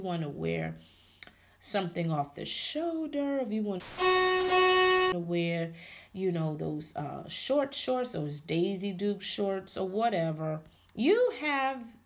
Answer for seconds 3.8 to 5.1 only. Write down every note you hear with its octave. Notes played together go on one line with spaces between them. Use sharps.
F#4
F#4